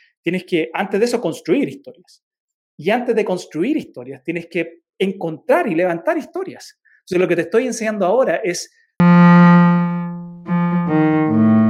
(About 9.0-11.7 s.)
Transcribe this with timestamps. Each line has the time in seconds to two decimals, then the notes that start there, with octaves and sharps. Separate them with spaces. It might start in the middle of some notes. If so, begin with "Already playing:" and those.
Already playing: F3
10.47 F3
10.88 D#3
11.29 A2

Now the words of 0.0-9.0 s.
tienes que, antes de eso, construir historias. Y antes de construir historias, tienes que encontrar y levantar historias. Entonces, lo que te estoy enseñando ahora es,